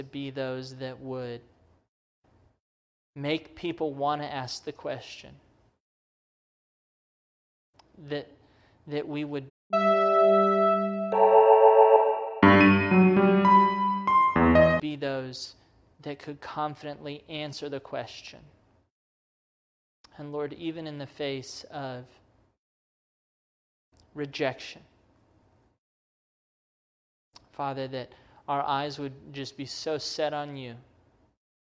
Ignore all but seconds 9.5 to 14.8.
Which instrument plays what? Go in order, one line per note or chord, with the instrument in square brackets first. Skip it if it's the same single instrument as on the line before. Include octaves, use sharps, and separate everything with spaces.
[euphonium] G3 [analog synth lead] E5
[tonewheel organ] A4 C#5 E5 G5 A5 A#5
[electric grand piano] G2
D#7
F#3
G3
B5
C6
E2
D#5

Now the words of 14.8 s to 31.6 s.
be those that could confidently answer the question and Lord, even in the face of rejection, Father, that our eyes would just be so set on you